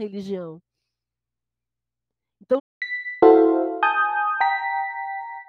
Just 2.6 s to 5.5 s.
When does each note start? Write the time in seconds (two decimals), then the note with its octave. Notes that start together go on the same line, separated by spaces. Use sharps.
2.82 B6
3.22 E4 F#4 A4 C5 F5
3.83 G#5 A5 D#6 G6
4.41 G5 A#5 B6